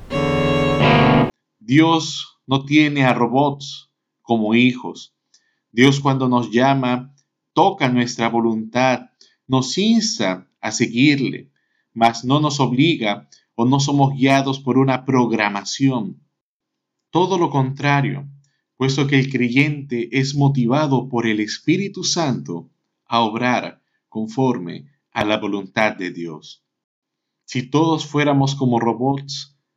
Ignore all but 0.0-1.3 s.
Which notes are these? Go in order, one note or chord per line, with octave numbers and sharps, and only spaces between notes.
E2 D3 C#5
D2 B2 A#3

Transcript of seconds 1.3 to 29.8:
Dios no tiene a robots como hijos. Dios cuando nos llama, toca nuestra voluntad, nos insta a seguirle, mas no nos obliga o no somos guiados por una programación. Todo lo contrario, puesto que el creyente es motivado por el Espíritu Santo a obrar conforme a la voluntad de Dios. Si todos fuéramos como robots,